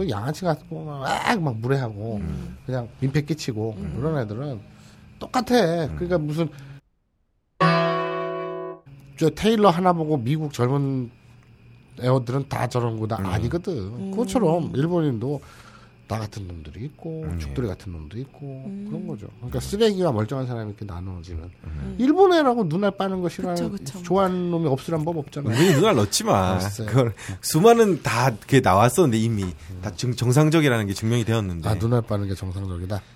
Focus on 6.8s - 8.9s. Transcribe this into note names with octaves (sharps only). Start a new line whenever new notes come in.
E3 F#4 C#5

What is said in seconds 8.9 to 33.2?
저 테일러 하나 보고 미국 젊은 애들은 다 저런 거다 아니거든. 그것처럼 일본인도 나 같은 놈들이 있고 죽돌이 같은 놈도 있고 그런 거죠. 그러니까 쓰레기와 멀쩡한 사람이 이렇게 나눠지면 일본 애라고 눈알 빠는 거 싫어하는 그쵸, 그쵸. 좋아하는 놈이 없으란 법 없잖아요. 우리 눈알 넣지 마. 알았어요. 그걸 수많은 다 그게 나왔었는데 이미 다 정, 정상적이라는 게 증명이 되었는데. 아 눈알 빠는 게 정상적이다.